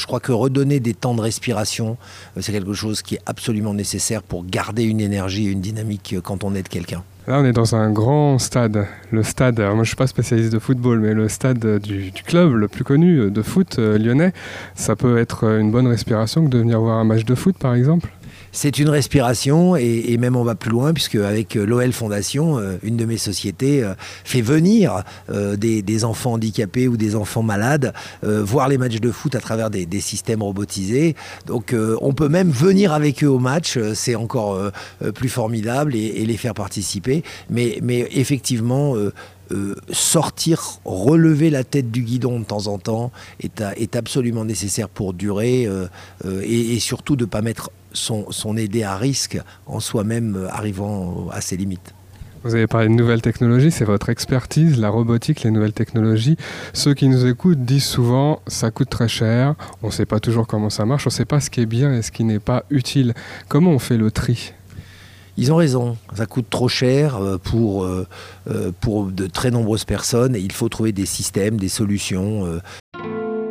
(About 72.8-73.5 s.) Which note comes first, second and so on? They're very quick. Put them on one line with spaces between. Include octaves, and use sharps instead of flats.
F4 B3 A3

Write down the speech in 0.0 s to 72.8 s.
Je crois que redonner des temps de respiration, c'est quelque chose qui est absolument nécessaire pour garder une énergie et une dynamique quand on aide quelqu'un. Là, on est dans un grand stade. Le stade, alors moi je suis pas spécialiste de football, mais le stade du, club le plus connu de foot euh, lyonnais, ça peut être euh, une bonne respiration que de venir voir un match de foot par exemple. C'est une respiration et, même on va plus loin puisque avec euh, l'OL Fondation, euh, une de mes sociétés euh, fait venir des, enfants handicapés ou des enfants malades voir les matchs de foot à travers des, systèmes robotisés. Donc on peut même venir avec eux au match, c'est encore plus formidable et, les faire participer. Mais, effectivement. sortir, relever la tête du guidon de temps en temps est, absolument nécessaire pour durer et, et surtout de ne pas mettre son, son à risque en soi-même euh, arrivant à ses limites. Vous avez parlé de nouvelles technologies, c'est votre expertise, la robotique, les nouvelles technologies. Ceux qui nous écoutent disent souvent ça coûte très cher, on ne sait pas toujours comment ça marche, on ne sait pas ce qui est bien et ce qui n'est pas utile. Comment on fait le tri? Ils ont raison, ça coûte trop cher euh, pour, euh, euh, pour de très nombreuses personnes et il faut trouver des systèmes, des solutions.